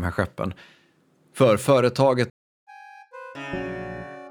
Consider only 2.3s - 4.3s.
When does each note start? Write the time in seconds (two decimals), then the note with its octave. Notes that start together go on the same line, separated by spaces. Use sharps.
2.68 G5 G#5
3.13 B4 C5
3.35 C#3 D#4 E4
3.53 A#1 F#3 F#4 D5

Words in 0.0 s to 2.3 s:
här skeppen. För företaget